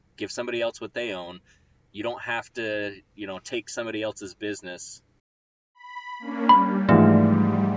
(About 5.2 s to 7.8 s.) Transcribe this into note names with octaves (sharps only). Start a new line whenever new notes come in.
B5
A#3 C#4 D4
G3 B5
G#2 E3 F3 A3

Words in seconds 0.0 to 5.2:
give somebody else what they own. You don't have to, you know, take somebody else's business